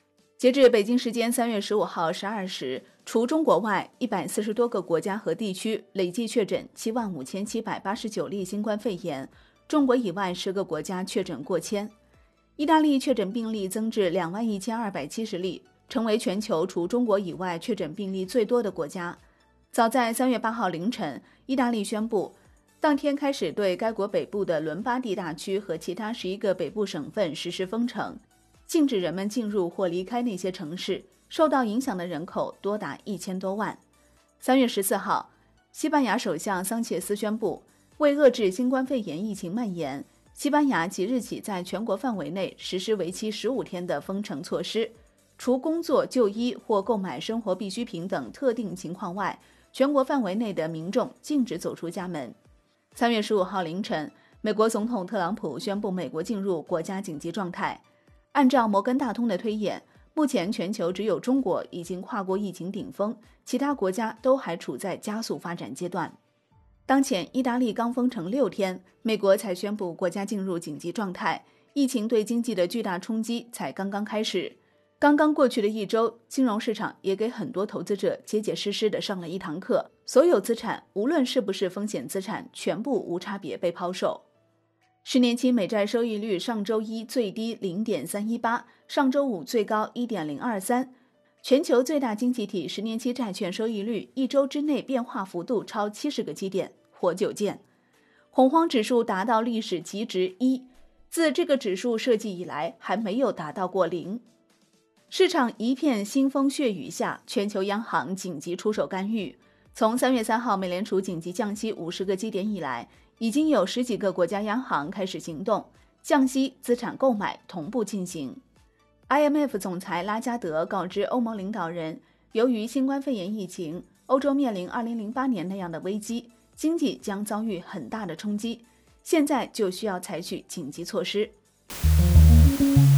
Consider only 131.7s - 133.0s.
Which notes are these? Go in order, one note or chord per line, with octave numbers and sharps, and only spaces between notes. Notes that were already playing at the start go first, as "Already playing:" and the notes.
D#2
F3
D#2
A#3
C#4
C#4
C#3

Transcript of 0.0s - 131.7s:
截至北京时间三月十五号十二时，除中国外，一百四十多个国家和地区累计确诊七万五千七百八十九例新冠肺炎，中国以外十个国家确诊过千。意大利确诊病例增至两万一千二百七十例，成为全球除中国以外确诊病例最多的国家。早在三月八号凌晨，意大利宣布，当天开始对该国北部的伦巴第大区和其他十一个北部省份实施封城，禁止人们进入或离开那些城市。受到影响的人口多达一千多万。三月十四号，西班牙首相桑切斯宣布，为遏制新冠肺炎疫情蔓延，西班牙即日起在全国范围内实施为期十五天的封城措施，除工作、就医或购买生活必需品等特定情况外。全国范围内的民众禁止走出家门。三月十五号凌晨，美国总统特朗普宣布美国进入国家紧急状态。按照摩根大通的推演，目前全球只有中国已经跨过疫情顶峰，其他国家都还处在加速发展阶段。当前，意大利刚封城六天，美国才宣布国家进入紧急状态，疫情对经济的巨大冲击才刚刚开始。刚刚过去的一周，金融市场也给很多投资者结结实实的上了一堂课。所有资产，无论是不是风险资产，全部无差别被抛售。十年期美债收益率上周一最低零点三一八，上周五最高一点零二三。全球最大经济体十年期债券收益率一周之内变化幅度超七十个基点，活久见。恐慌指数达到历史极值一，自这个指数设计以来还没有达到过零。市场一片腥风血雨下，全球央行紧急出手干预。从三月三号美联储紧急降息五十个基点以来，已经有十几个国家央行开始行动，降息、资产购买同步进行。IMF 总裁拉加德告知欧盟领导人，由于新冠肺炎疫情，欧洲面临二零零八年那样的危机，经济将遭遇很大的冲击，现在就需要采取紧急措施。